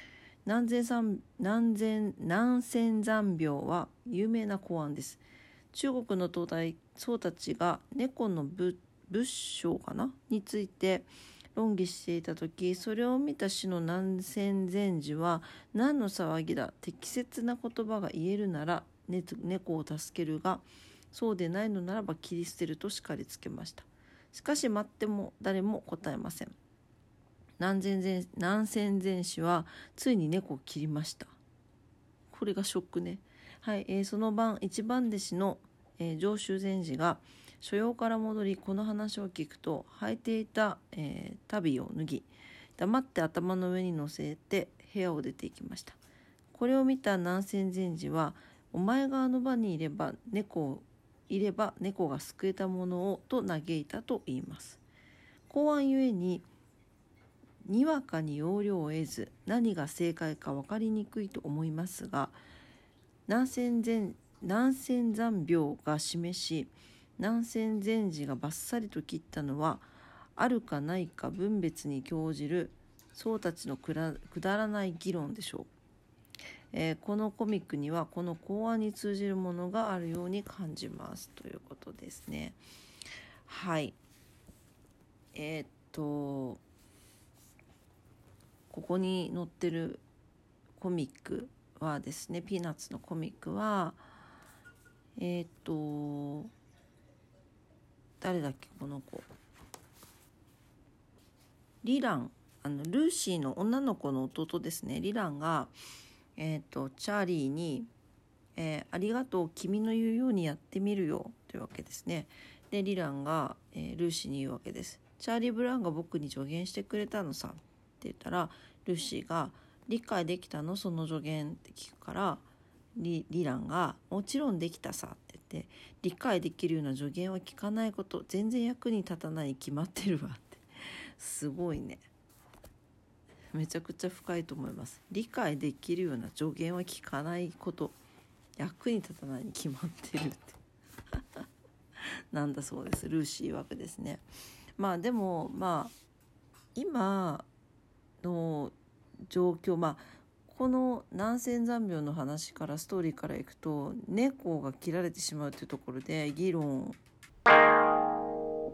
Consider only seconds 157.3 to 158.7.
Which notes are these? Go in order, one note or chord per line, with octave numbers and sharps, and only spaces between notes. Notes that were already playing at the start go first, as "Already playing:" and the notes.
D#3 G#3 A#3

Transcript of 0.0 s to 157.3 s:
南仙山南仙南仙山病は有名な公安です。中国の東大僧たちが猫の仏性かな？について論議していた時それを見た死の南仙禅師は何の騒ぎだ？適切な言葉が言えるなら、猫を助けるがそうでないのならば切り捨てると叱りつけました。しかし待っても誰も答えません。南仙南仙禅師はついに猫を切りました。これがショックね。はい、えー、その晩一番弟子のえー、上州禅師が所用から戻りこの話を聞くと履いていた、えー、足袋を脱ぎ黙って頭の上に乗せて部屋を出ていきました。これを見た南仙禅師は「お前があの場にいれば猫いれば猫が救えたものを」と嘆いたと言います。公安ゆえににわかに要領を得ず何が正解か分かりにくいと思いますが南仙禅南仙山病が示し南仙禅師がバッサリと切ったのはあるかないか分別に興じる僧たちのくだらない議論でしょう、えー、このコミックにはこの公安に通じるものがあるように感じますということですね。はい。えー、っとここに載ってるコミックはですねピーナッツのコミックはえっ、と誰だっけこの子。リラン。あのルーシーの女の子の弟ですね。リランが、えーと、チャーリーに、えー、ありがとう君の言うようにやってみるよ」というわけですね。でリランが、えー、ルーシーに言うわけです。チャーリー・ブラウンが僕に助言してくれたのさって言ったらルーシーが「理解できたの？その助言」って聞くからリリランが「もちろんできたさ」って言って「理解できるような助言は聞かないこと全然役に立たないに決まってるわ」ってすごいねめちゃくちゃ深いと思います。理解できるような助言は聞かないこと。役に立たないに決まってるって。なんだそうです。ルーシー枠ですね。まあでもまあ今の状況まあこの南仙残病の話からストーリーからいくと猫が切られてしまうというところで議論